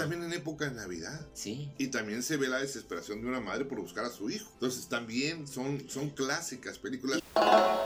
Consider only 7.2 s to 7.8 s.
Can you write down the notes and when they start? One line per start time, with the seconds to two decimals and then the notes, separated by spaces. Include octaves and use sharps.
7.36 A3
7.42 G#3
7.47 B3
7.52 A3
7.58 F#3